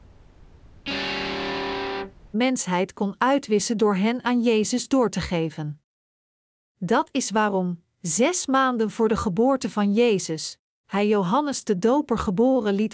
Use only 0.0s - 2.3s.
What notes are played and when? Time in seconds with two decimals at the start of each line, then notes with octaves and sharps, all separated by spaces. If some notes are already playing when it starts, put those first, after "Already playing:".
0.88 G3 C#4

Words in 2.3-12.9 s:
mensheid kon uitwissen door hen aan Jezus door te geven. Dat is waarom, Zes maanden voor de geboorte van Jezus, hij Johannes de Doper geboren liet